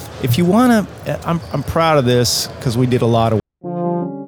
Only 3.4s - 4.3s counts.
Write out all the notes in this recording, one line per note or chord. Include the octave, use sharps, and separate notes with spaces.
D3 F3
G3
C#4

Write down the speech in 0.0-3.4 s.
if you want to, I'm I'm proud of this because we did a lot of